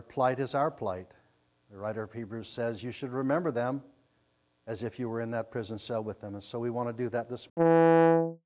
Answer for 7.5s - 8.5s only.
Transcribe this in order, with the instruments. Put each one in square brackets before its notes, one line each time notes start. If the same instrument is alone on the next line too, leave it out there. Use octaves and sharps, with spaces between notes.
[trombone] E3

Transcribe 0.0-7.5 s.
plight is our plight. The writer of Hebrews says you should remember them as if you were in that prison cell with them. And so we want to do that this